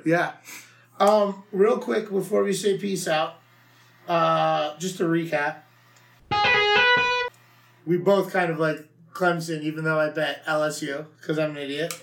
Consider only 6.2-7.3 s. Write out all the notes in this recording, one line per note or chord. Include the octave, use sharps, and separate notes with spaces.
G#4
B4
G#4
B4
B4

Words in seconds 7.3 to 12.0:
we both kind of like Clemson, even though I bet LSU because I'm an idiot.